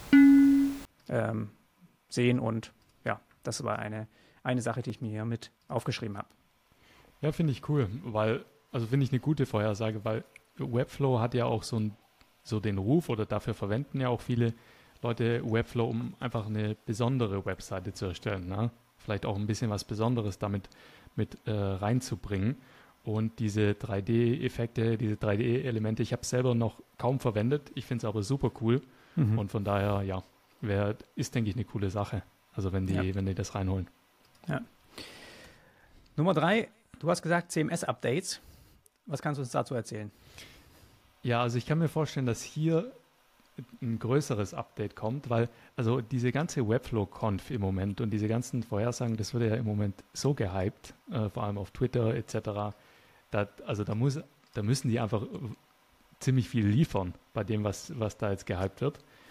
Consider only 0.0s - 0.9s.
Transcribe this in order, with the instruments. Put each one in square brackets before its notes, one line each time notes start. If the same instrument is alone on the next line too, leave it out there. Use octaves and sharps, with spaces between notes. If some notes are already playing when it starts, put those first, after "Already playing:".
[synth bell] C#4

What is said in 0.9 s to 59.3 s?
ähm, sehen und ja, das war eine, eine Sache, die ich mir hier mit aufgeschrieben habe. Ja, finde ich cool, weil, also finde ich eine gute Vorhersage, weil Webflow hat ja auch so, ein, so den Ruf oder dafür verwenden ja auch viele Leute Webflow, um einfach eine besondere Webseite zu erstellen. Ne? Vielleicht auch ein bisschen was Besonderes damit mit äh, reinzubringen. Und diese 3D-Effekte, diese 3D-Elemente, ich habe es selber noch kaum verwendet. Ich finde es aber super cool. Mhm. Und von daher, ja, wär, ist, denke ich, eine coole Sache. Also wenn die, ja. wenn die das reinholen. Ja. Nummer drei, du hast gesagt CMS-Updates. Was kannst du uns dazu erzählen? Ja, also ich kann mir vorstellen, dass hier ein größeres Update kommt, weil also diese ganze Webflow-Conf im Moment und diese ganzen Vorhersagen, das wird ja im Moment so gehypt, äh, vor allem auf Twitter etc. Da, also da muss, da müssen die einfach ziemlich viel liefern bei dem, was, was da jetzt gehypt wird